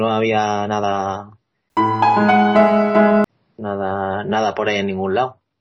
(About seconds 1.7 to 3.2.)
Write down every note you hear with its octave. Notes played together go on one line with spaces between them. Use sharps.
A2 B5
G#5
G#3
F#5
G#3 E5
G#3 E5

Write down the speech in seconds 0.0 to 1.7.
No había nada,